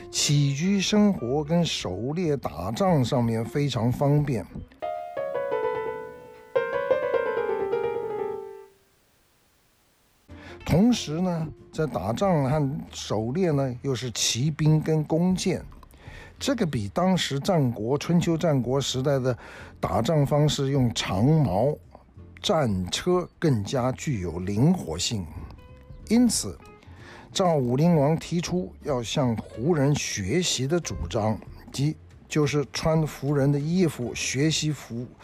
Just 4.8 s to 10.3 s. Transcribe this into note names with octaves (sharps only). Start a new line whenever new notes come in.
D#5 F5
C#5 D#5
B4 C#5
A4 B4
A4 B4
A4 B4
A4 B4
A#4 C5
B4 C#5
C5 D5
B4 C#5
A#4 C5
A4 B4
G#4 A#4
G4 A4
G4 A4
G#4 A#4
G#4 A#4
A#4
A4
G#4
G4 A4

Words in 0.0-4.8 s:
起居生活跟狩猎打仗上面非常方便。